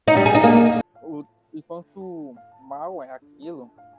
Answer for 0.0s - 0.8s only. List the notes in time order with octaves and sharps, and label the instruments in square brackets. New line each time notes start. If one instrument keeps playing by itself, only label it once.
[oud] D#4
G3
G#4
D#4
A#3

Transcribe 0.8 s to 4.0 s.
o e quanto mal é aquilo.